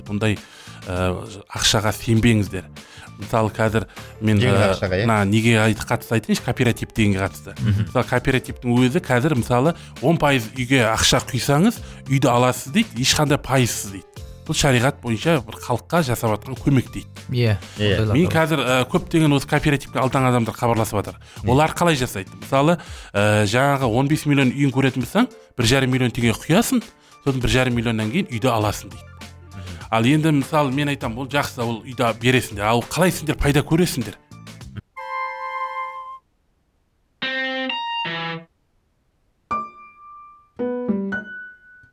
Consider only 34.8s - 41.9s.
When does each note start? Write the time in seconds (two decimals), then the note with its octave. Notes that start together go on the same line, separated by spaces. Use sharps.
34.98 C5 A5 B5 C6
37.23 C4
37.70 A#5
38.06 E3
39.51 D6
40.59 B3
40.88 G3
41.12 F#6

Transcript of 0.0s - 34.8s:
Бұндай ә, ақшаға сенбеңіздер. Мысалы қазір мен Жеңіл ә, ақшаға, иә? мына неге қатысты айтайыншы кооператив дегенге қатысты. Мысалы кооперативтің өзі қазір мысалы 10 пайыз үйге ақша құйсаңыз үйді аласыз дейді ешқандай пайызсыз дейді. Бұл шариғат бойынша бір халыққа жасап жатқан көмек дейді. Иә Иә. ондайлар мен қазір ә, көптеген осы кооперативке алданған адамдар хабарласып жатыр. Олар қалай жасайды? Мысалы ә, жаңағы 15 миллион үйін көретін болсаң бір жарым миллион теңге құясың сосын бір жарым миллионнан кейін үйді аласың дейді. Ал енді мысалы мен айтамын бұл жақсы ол үйді бересіңдер ал қалай сендер пайда көресіңдер?